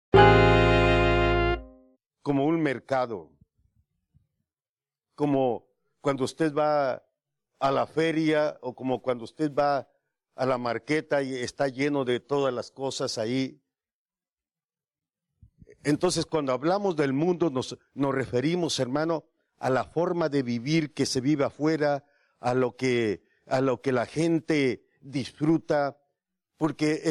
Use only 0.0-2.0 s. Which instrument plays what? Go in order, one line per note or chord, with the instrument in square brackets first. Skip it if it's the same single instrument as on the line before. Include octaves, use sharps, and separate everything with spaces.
[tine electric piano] A1 G#4 F#6 [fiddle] C4 D#5 [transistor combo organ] F4 [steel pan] G4 G#5